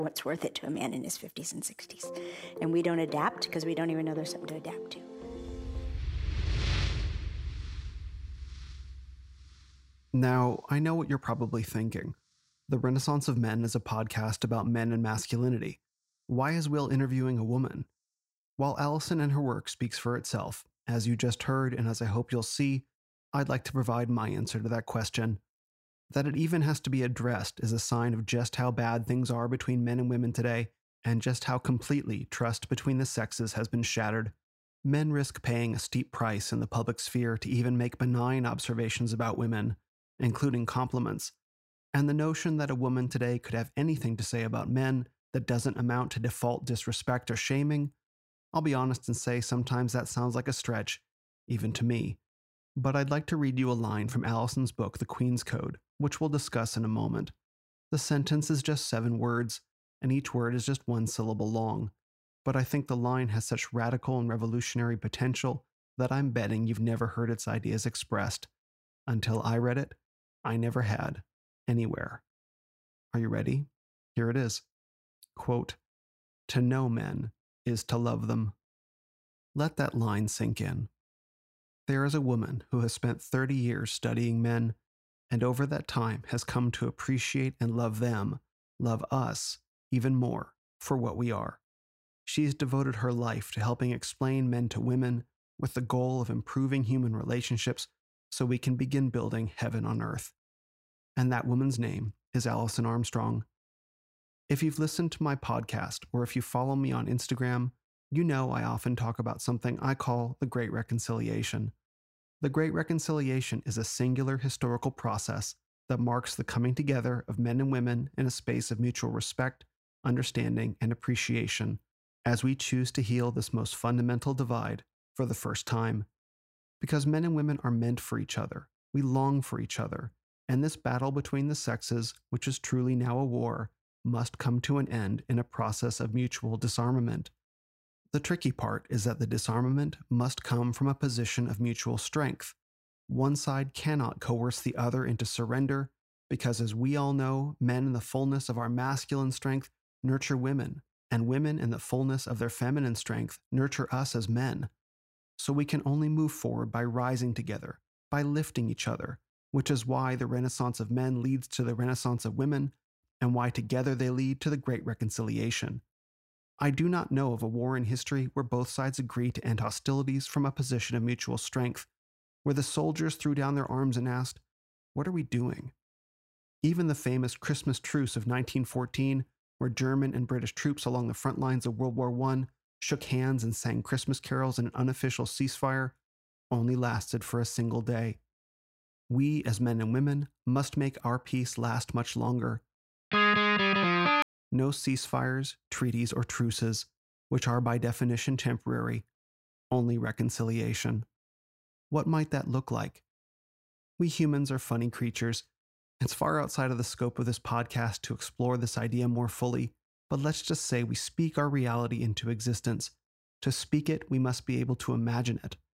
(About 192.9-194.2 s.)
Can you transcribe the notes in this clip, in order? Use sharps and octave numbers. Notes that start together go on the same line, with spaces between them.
G#3 D#6 G#6 C7 F7
G#3
G3 G#6 C7 D#7
G3
F3
D4 D#6 G#6 D7